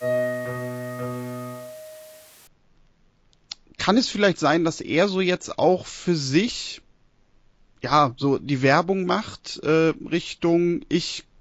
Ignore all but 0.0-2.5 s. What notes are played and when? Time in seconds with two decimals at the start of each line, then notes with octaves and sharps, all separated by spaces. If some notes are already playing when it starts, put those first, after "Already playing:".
Already playing: B2 D#5
0.45 B2
0.99 B2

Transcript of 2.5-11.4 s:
Kann es vielleicht sein, dass er so jetzt auch für sich ja so die Werbung macht äh, Richtung ich